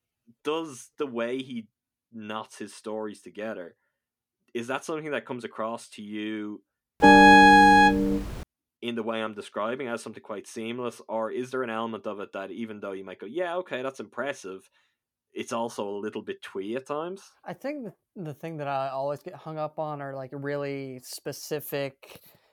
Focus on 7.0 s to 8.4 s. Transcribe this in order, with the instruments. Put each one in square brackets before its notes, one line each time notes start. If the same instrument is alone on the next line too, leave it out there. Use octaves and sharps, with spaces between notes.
[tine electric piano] G3 D4 A#4 [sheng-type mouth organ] G#5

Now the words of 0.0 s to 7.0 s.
Does the way he knots his stories together is that something that comes across to you